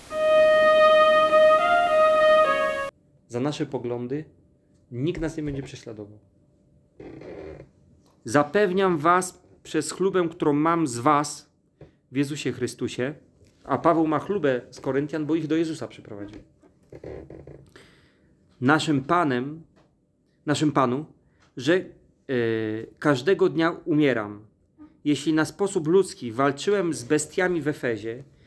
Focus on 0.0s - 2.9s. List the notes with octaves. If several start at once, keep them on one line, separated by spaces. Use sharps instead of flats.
D#5
D#5
F5
D#5
D#5
C#5